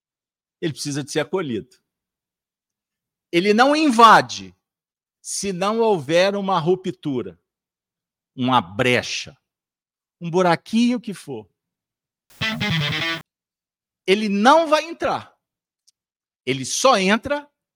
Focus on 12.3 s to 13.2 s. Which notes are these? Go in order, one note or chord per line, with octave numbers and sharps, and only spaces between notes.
A3
G#3
E3
D3
D#3
E3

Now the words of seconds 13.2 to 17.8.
ele não vai entrar. Ele só entra